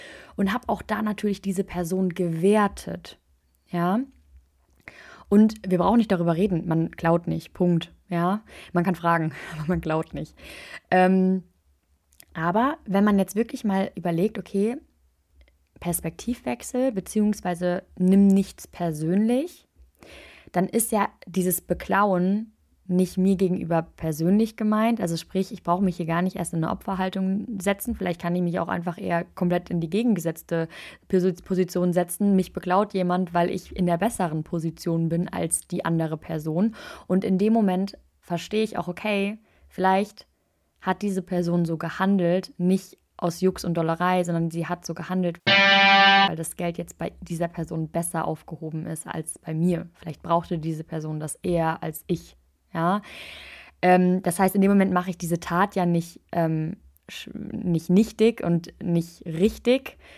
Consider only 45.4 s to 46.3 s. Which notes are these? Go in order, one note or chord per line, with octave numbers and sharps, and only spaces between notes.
G3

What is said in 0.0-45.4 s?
Und habe auch da natürlich diese Person gewertet. Ja. Und wir brauchen nicht darüber reden, man klaut nicht, Punkt. Ja, man kann fragen, aber man klaut nicht. Ähm, aber wenn man jetzt wirklich mal überlegt, okay, Perspektivwechsel beziehungsweise nimm nichts persönlich, dann ist ja dieses Beklauen nicht mir gegenüber persönlich gemeint. Also sprich, ich brauche mich hier gar nicht erst in eine Opferhaltung setzen. Vielleicht kann ich mich auch einfach eher komplett in die gegengesetzte Position setzen. Mich beklaut jemand, weil ich in der besseren Position bin als die andere Person. Und in dem Moment verstehe ich auch, okay, vielleicht hat diese Person so gehandelt, nicht aus Jux und Dollerei, sondern sie hat so gehandelt,